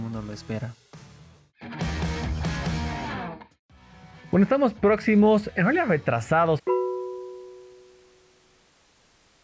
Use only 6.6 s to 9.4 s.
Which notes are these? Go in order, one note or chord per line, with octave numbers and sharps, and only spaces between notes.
F#4 B4 B5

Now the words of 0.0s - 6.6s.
mundo lo espera. Bueno, estamos próximos, en realidad retrasados